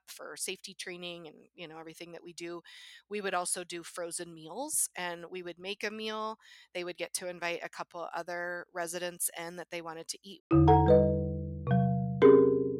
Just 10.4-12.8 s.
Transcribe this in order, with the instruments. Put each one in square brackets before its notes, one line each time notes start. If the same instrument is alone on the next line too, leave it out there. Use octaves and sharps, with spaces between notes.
[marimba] E2 D3 E4
A4 F#5 A#5
G3 B4 D#5
C3 F#3
C4 C#4 G4 G#4 A#4